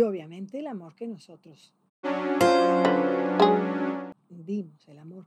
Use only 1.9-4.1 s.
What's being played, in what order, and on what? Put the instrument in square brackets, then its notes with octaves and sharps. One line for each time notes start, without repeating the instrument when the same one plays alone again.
[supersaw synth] F#3 C#4 D4
[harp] F4 [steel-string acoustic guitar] C5
[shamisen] D3 [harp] B4
[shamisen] G#3 G#4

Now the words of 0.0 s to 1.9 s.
obviamente el amor que nosotros